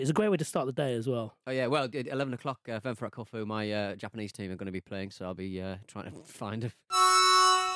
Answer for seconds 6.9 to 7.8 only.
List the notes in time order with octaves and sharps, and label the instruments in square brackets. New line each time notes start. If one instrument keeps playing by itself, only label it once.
[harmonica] F#4 E6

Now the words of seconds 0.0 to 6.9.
It's a great way to start the day as well. Oh yeah, well, at eleven o'clock, uh, Ventforet Kofu, my uh, Japanese team are going to be playing, so I'll be uh, trying to find a,